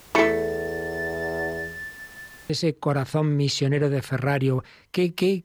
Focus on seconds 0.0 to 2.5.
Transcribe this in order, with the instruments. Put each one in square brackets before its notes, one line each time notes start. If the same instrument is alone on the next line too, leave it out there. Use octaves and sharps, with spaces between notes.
[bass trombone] E2 [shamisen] A3 [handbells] E4 C#7 [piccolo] A6